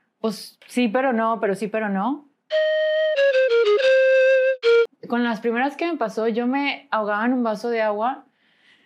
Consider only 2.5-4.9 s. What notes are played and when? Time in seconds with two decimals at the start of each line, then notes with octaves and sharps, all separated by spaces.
2.51 D#5
3.16 C#5
3.33 C5
3.49 A#4
3.65 G#4
3.78 C#5
3.82 C5
4.64 A#4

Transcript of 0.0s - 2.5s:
pues sí pero no, pero sí pero no.